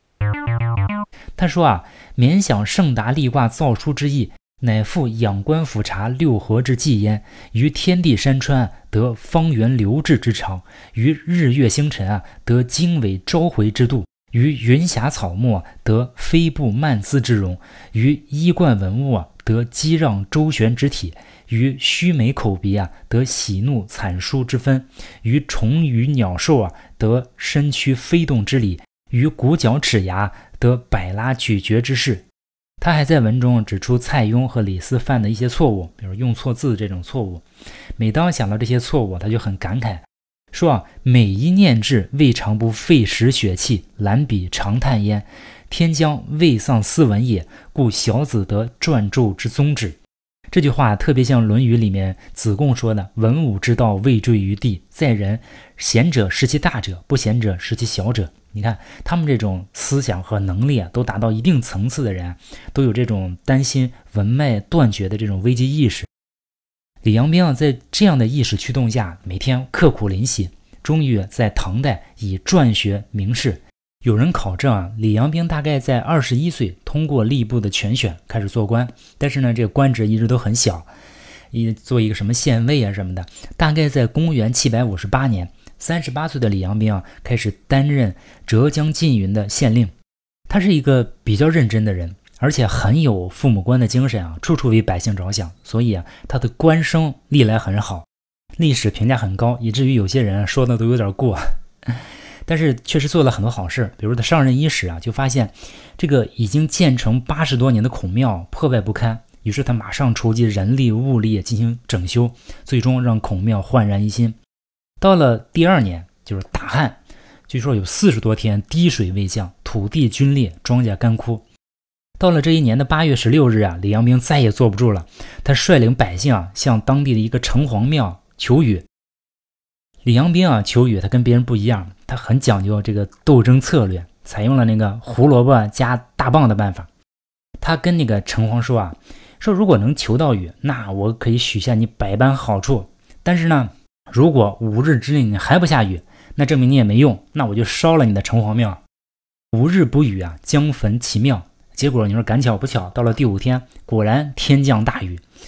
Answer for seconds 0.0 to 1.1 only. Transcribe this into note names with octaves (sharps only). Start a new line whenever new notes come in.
G#2
D4
A#2
A#2
G2
G#3